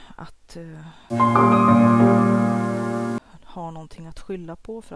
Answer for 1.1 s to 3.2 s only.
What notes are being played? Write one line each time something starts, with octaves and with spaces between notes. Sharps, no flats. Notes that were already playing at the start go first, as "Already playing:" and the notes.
Already playing: A#2
C6
G3 A#3 D6
D#6
A#2
G3 A#3